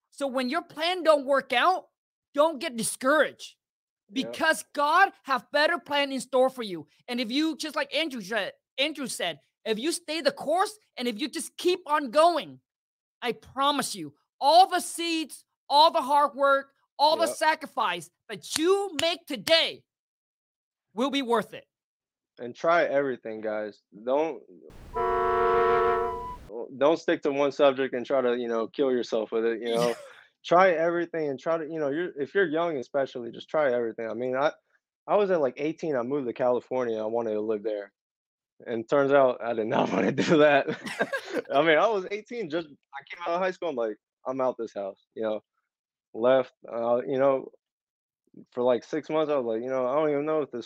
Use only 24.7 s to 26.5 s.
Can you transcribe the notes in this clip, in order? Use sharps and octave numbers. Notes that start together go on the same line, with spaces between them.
A#3 F#4 A4 A#4 B5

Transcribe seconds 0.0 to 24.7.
So when your plan don't work out, don't get discouraged Yep. because God have better plan in store for you. And if you just like Andrew said, Andrew said, if you stay the course and if you just keep on going, I promise you, all the seeds, all the hard work, all the sacrifice that you make today will be worth it. and try everything, guys. Don't